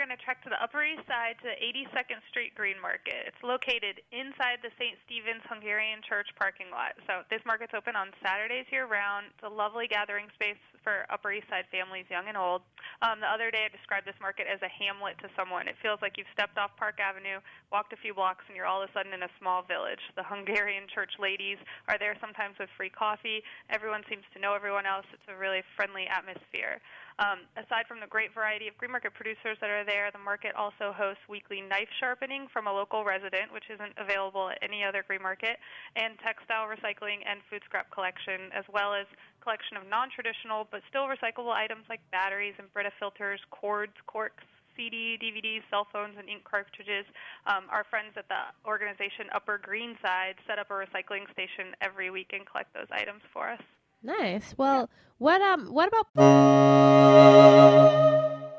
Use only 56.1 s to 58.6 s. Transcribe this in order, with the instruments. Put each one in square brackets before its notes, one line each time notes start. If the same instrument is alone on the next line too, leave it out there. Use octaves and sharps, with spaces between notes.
[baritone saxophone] C#3 [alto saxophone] D#5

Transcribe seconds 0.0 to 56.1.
going to trek to the Upper East Side to 82nd Street Green Market. It's located inside the St. Stephen's Hungarian Church parking lot. So this market's open on Saturdays year round. It's a lovely gathering space for Upper East Side families, young and old. Um, the other day I described this market as a hamlet to someone. It feels like you've stepped off Park Avenue, walked a few blocks, and you're all of a sudden in a small village. The Hungarian Church ladies are there sometimes with free coffee. Everyone seems to know everyone else. It's a really friendly atmosphere. Um, aside from the great variety of green market producers that are there, the market also hosts weekly knife sharpening from a local resident, which isn't available at any other green market, and textile recycling and food scrap collection, as well as collection of non-traditional but still recyclable items like batteries and Brita filters, cords, corks, CD, DVDs, cell phones, and ink cartridges. Um, our friends at the organization Upper Greenside set up a recycling station every week and collect those items for us. Nice. Well, yeah. what um what about